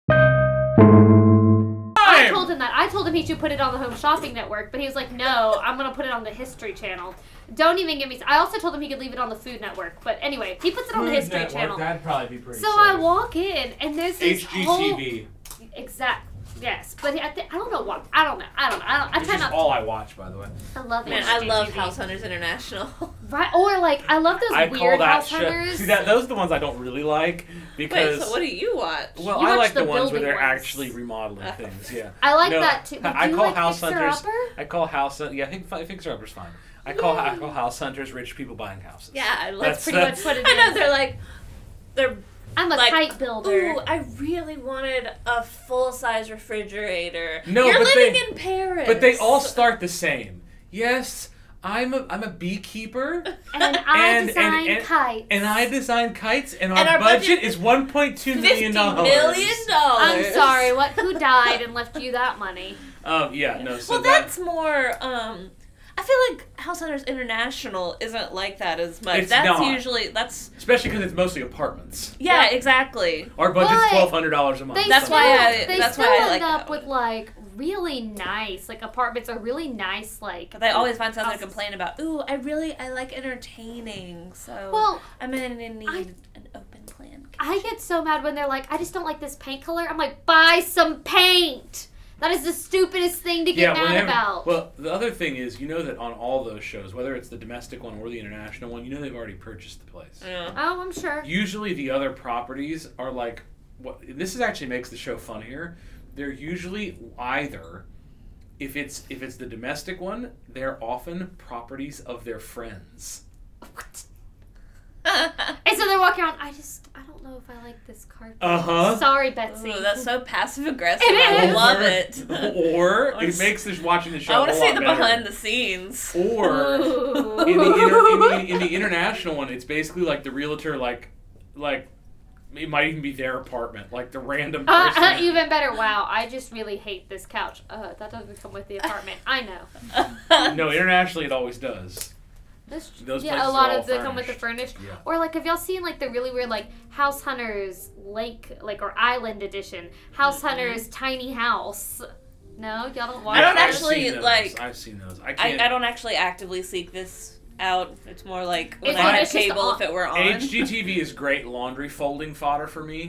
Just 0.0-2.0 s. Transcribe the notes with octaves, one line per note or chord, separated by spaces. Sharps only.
C2 D#5 G6
G#2 A3 E4 C6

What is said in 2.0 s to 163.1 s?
I told him that. I told him he should put it on the Home Shopping Network, but he was like, "No, I'm gonna put it on the History Channel." Don't even give me. I also told him he could leave it on the Food Network, but anyway, he puts it on the Food History Network, Channel. That'd probably be pretty. So I safe. walk in, and there's this whole HGTV. exact. Yes, but I, th- I don't know what. I don't know. I don't know. I don't. I Which try is not. all I watch, by the way. I love Man, I love House Hunters International. Right, or like I love those I call weird that house show. hunters. See that those are the ones I don't really like because Wait, so what do you watch? well, You I watch like the the, ones where they're ones. actually remodeling things. Yeah, I like No, that too. But I you call like House Hunters- Upper? I call house. Yeah, I think Fi- Fixer Upper's fine. I call I call house hunters rich people buying houses. yeah, I love. That's- Pretty much what it I know they're like, they're I'm a like, kite builder. Ooh, I really wanted a full size refrigerator. No, You're but living they- in Paris. But they all start the same. Yes, I'm a I'm a beekeeper. and I and- design and- and- kites. And I design kites, and our, And our budget, budget is 1.2 million dollars. million dollars. I'm sorry. What? Who died and left you that money? Um, yeah, no. So well, that, that's more. Um, I feel like House Hunters International isn't like that as much. It's that's not. usually that's especially because it's mostly apartments. yeah, Yeah. exactly. Our budget's But twelve hundred dollars a month. They That's still, why I- they that's still why I end like up with like really nice like apartments are really nice like. But they always find something to complain about. Ooh, I really I like entertaining, so Well, I'm gonna need I- an open plan. I get so mad when they're like, I just don't like this paint color. I'm like, buy some paint. That is the stupidest thing to get mad whenever- about. Well, the other thing is, you know that on all those shows, whether it's the domestic one or the international one, you know they've already purchased the place. Yeah. oh, I'm sure. Usually, the other properties are like, what? This is actually makes the show funnier. They're usually either, if it's if it's the domestic one, they're often properties of their friends. And so they're walking around. I just, I don't know if I like this carpet. Uh-huh. Sorry, Betsy. Ooh, that's so passive aggressive. It I is. love it. Or Or it makes this watching the show. I want to see the better. behind the scenes. Or in the, inter, in, the, in the international one, it's basically like the realtor, like, like it might even be their apartment, like the random Uh, person. uh, even better. Wow, I just really hate this couch. Uh, that doesn't come with the apartment. I know. no, internationally it always does. This, Those yeah, a lot of them come with the furnished. furnished. Yeah. Or like, have y'all seen like the really weird like House Hunters Lake like or Island edition? House Hunters Tiny House. No, y'all don't watch. I don't those? I've actually, like- I've seen those. I I, can't. I don't actually actively seek this out. It's more like when It's I had cable, on. if it were on. HGTV is great laundry folding fodder for me.